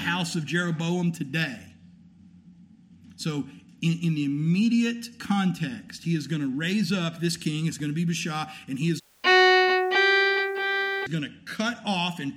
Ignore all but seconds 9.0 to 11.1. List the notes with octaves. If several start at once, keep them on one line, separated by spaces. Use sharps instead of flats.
F#4
G4
G4